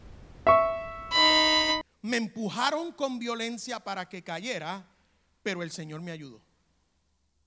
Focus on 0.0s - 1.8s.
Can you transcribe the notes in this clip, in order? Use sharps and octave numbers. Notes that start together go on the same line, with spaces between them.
E5 C#6
D#4 B5